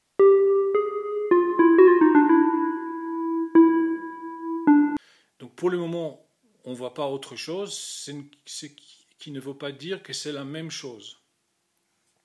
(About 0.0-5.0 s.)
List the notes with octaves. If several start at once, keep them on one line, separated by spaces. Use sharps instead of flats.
G4
G#4
F4
E4
F#4
F4
D#4
D4
E4
E4
D4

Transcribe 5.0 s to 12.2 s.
Donc pour le moment, on ne voit pas autre chose, ce qui ne veut pas dire que c'est la même chose.